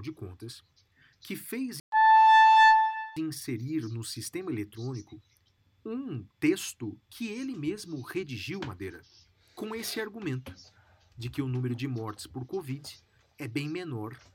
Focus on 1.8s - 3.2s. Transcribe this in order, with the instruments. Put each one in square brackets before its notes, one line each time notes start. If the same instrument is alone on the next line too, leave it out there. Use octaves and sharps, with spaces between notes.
[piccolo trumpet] A5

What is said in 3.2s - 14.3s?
inserir no sistema eletrônico um texto que ele mesmo redigiu, Madeira, com esse argumento de que o número de mortes por Covid é bem menor